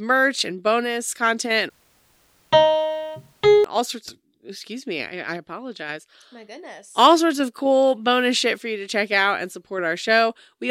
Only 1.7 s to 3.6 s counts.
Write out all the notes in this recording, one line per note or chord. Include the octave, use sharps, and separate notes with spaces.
D#4
G#4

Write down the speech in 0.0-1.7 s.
merch and bonus content